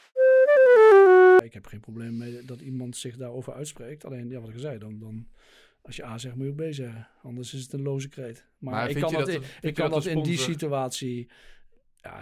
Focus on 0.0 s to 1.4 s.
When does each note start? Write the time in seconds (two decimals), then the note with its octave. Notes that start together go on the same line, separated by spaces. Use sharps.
0.17 C5
0.47 D5
0.57 C5
0.66 B4
0.76 A4
0.92 G4
1.06 F#4